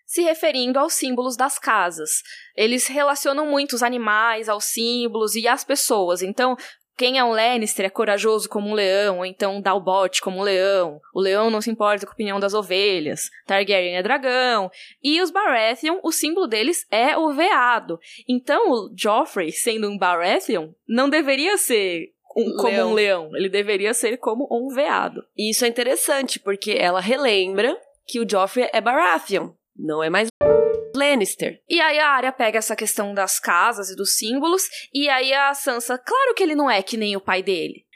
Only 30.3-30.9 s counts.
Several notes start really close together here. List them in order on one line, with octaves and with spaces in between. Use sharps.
D5 A4 A#4